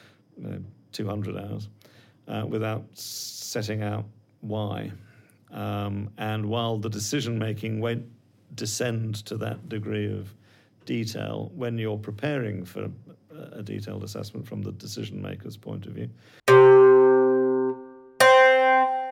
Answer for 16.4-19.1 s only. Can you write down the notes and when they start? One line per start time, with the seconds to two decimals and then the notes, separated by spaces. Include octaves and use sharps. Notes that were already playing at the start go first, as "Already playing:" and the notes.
16.48 C3
18.20 C4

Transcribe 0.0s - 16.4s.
you know, 200 hours uh, without setting out why. Um, and while the decision making won't descend to that degree of detail, when you're preparing for a detailed assessment from the decision maker's point of view,